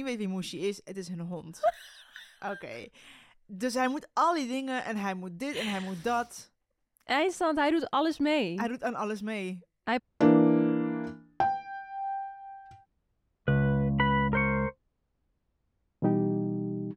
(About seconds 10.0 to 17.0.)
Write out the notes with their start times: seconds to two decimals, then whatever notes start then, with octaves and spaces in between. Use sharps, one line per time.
10.20 E3 A#3 D4
11.40 G5
13.48 C#2 B4
14.00 B4 B5
14.33 A#4 C5 C#6
16.02 B2 E3 G3 D#4 G4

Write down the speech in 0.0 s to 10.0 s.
weet wie Mushi is, het is hun hond. Oké. Dus hij moet al die dingen en hij moet dit en hij moet dat. Eindstand, hij doet alles mee. Hij doet aan alles mee. Hij